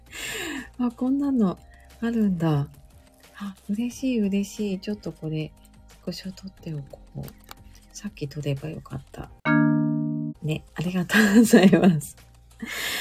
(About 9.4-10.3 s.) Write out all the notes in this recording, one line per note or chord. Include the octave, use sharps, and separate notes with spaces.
D#3 A#3 D4 F6 G#6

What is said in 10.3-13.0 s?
ね、ありがとうございます。